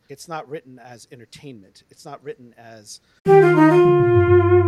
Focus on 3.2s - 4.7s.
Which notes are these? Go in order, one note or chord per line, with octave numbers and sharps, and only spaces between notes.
D#3 G4
F4
D#4
F4
D3
A#2
G2
G2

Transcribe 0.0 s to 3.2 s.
It's not written as entertainment. It's not written as